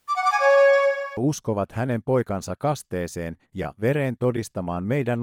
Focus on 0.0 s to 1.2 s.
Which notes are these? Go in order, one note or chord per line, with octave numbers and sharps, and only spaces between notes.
D6
F#5
D6
G#5
C#5